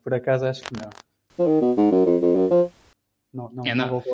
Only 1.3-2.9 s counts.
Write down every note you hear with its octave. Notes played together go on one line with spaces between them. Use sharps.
F3
D#3
B2
G#2
F#2
F2
F2
F#2
F3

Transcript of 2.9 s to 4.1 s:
Não, não, É, não.